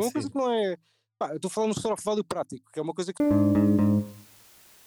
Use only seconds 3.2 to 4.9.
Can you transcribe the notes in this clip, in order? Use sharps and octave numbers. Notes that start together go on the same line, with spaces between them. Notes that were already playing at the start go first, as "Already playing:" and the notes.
Already playing: D4
G#2
G#2
G#2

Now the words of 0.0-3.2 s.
Sim, uma coisa que não é, Pá, eu estou a falar no store of value prático, que é uma coisa que